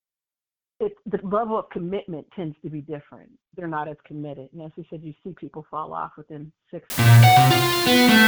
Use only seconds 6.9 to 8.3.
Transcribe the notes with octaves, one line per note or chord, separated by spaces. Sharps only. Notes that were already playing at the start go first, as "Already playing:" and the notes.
A#2
F#5
C3
F4
B3
A3